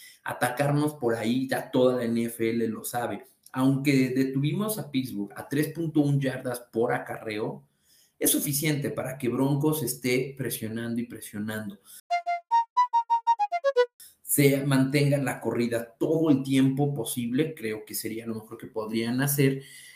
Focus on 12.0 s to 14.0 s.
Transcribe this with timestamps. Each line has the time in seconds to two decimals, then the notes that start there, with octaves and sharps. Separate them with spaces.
12.11 F5
12.27 F5
12.51 A#5
12.77 B5
12.93 A#5
13.10 A#5
13.27 A#5
13.39 G#5
13.52 F5
13.64 C#5
13.76 B4